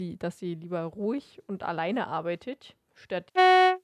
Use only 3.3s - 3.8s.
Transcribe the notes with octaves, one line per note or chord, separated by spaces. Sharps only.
F#4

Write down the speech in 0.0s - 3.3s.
die, dass sie lieber ruhig und alleine arbeitet, statt